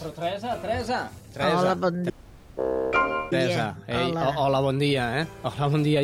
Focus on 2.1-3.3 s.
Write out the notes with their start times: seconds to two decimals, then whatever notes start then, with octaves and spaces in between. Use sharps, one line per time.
2.58 C2
2.93 D#2 C6 F6 D7